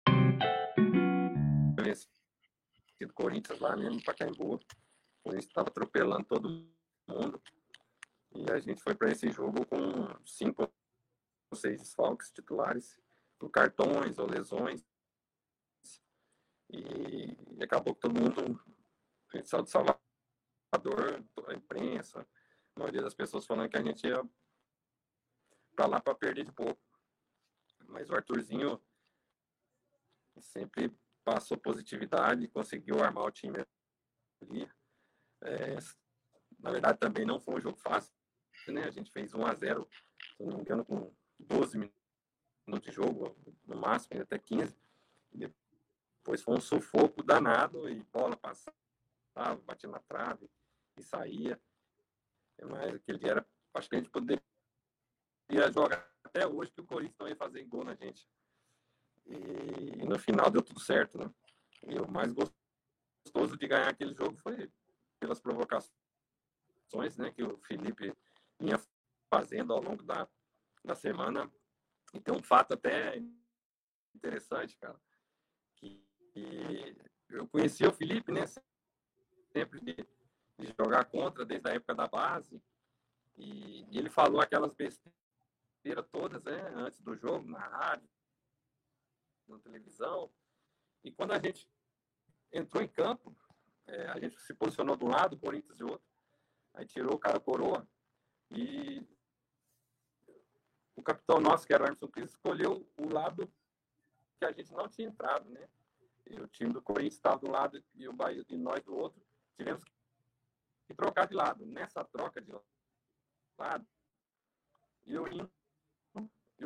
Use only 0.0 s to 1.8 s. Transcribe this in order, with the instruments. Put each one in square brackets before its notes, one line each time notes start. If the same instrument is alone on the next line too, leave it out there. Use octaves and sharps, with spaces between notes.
[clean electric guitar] D#2 C3 F#3 G3 C4 C6
A4 C5 E5 F#5 G5
G#3 A3 F#4
F#3 B3 C#4 F4
D2